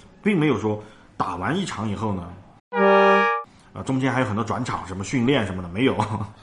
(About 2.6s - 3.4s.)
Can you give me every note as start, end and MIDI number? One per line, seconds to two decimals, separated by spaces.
2.74 3.19 55
2.74 3.39 70
2.74 3.39 74
2.74 3.39 80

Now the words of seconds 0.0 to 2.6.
并没有说打完一场以后呢，